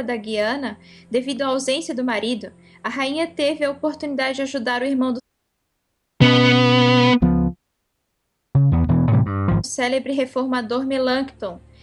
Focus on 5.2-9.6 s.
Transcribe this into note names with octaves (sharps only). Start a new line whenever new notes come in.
B2 B3 C#4
C#2 F3 B3
C#3
E2 B3
E1 B2 E3
A2 C3 E3 G3
G2
G#1 F3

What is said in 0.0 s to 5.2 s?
da Guiana, devido à ausência do marido, a rainha teve a oportunidade de ajudar o irmão do